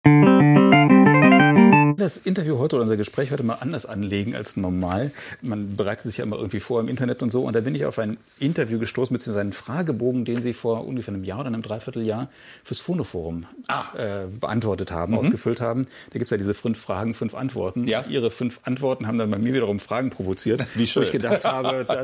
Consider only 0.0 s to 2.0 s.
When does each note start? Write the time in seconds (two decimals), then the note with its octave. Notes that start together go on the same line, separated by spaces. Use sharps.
0.06 D3
0.23 G3 C4
0.40 D3
0.56 G3 C4
0.72 D3 F5
0.90 G3 C4
1.06 D3 A4
1.14 C5
1.22 G3 C4 D#5
1.32 F5
1.39 D3 G5
1.56 G3 A#3
1.73 D3 A5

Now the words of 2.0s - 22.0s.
das Interview heute oder unser Gespräch heute mal anders anlegen als normal. Man bereitet sich ja immer irgendwie vor im Internet und so. Und da bin ich auf ein Interview gestoßen, beziehungsweise einen Fragebogen, den Sie vor ungefähr einem Jahr oder einem Dreivierteljahr fürs Phonoforum ah. äh, beantwortet haben, mhm. ausgefüllt haben. Da gibt es ja diese fünf Fragen, fünf Antworten. Ja. Ihre fünf Antworten haben dann bei mir wiederum Fragen provoziert. Wie schön. Wo ich gedacht habe, das,